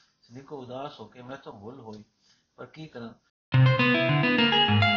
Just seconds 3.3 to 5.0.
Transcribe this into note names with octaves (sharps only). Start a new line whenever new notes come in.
C3
C5
B3
E4
D3
B3
A#3
G#4
G#2
F5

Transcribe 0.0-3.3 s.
ਸਨਿਕੋ, ਉਦਾਸ ਹੋ ਕੇ ਮੈਂ ਤਾਂ ਭੁੱਲ ਹੋਈ। ਪਰ ਕੀ ਕਰਾਂ?